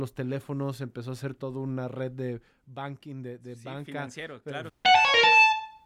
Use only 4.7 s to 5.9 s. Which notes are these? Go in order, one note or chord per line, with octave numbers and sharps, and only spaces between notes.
F#5
A5
C#5
A#4
A5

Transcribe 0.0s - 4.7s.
los teléfonos empezó a hacer toda una red de banking, de, de banca. Financiero, claro.